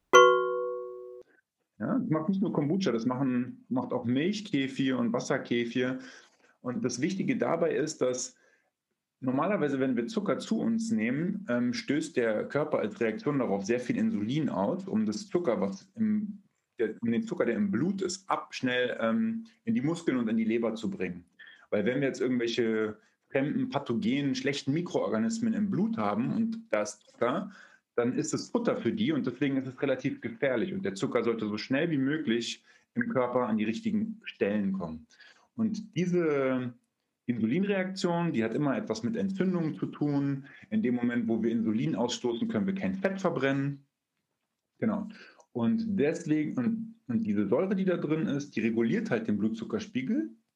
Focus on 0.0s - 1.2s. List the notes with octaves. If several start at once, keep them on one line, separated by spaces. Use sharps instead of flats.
F#4 B4 C#6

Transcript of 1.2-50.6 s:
Ja, das macht nicht nur Kombucha, das machen, macht auch Milchkefir und Wasserkefir. Und das Wichtige dabei ist, dass normalerweise, wenn wir Zucker zu uns nehmen, ähm, stößt der Körper als Reaktion darauf sehr viel Insulin aus, um das Zucker, was im, der, um den Zucker, der im Blut ist, ab schnell ähm, in die Muskeln und in die Leber zu bringen. Weil wenn wir jetzt irgendwelche fremden, pathogenen, schlechten Mikroorganismen im Blut haben und da ist Zucker, dann ist es Futter für die und deswegen ist es relativ gefährlich. Und der Zucker sollte so schnell wie möglich im Körper an die richtigen Stellen kommen. Und diese Insulinreaktion, die hat immer etwas mit Entzündungen zu tun. In dem Moment, wo wir Insulin ausstoßen, können wir kein Fett verbrennen. Genau. Und deswegen, und, und diese Säure, die da drin ist, die reguliert halt den Blutzuckerspiegel,